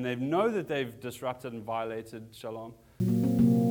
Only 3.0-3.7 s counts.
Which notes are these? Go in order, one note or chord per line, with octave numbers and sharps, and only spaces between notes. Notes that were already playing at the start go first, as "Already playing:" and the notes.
Already playing: A#2 F#3
A#3
C4
C3 F#3 A#3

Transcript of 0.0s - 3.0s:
They know that they've disrupted and violated shalom.